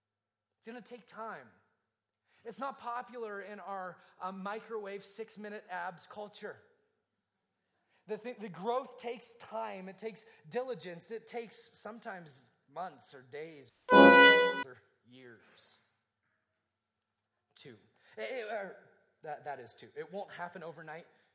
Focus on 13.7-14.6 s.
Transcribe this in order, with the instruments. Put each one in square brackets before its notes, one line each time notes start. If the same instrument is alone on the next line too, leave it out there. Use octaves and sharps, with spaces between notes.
[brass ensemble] F#2 F3 G#3 C#4 B4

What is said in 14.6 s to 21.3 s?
or years. Two. It, it, uh, that, that is two. It won't happen overnight.